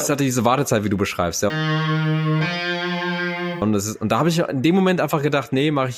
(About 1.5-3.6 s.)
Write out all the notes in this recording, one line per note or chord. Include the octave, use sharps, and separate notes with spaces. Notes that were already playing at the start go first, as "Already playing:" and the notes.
Already playing: D#3
F3